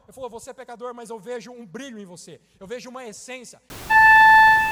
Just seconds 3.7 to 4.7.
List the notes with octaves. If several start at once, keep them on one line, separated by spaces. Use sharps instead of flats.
A5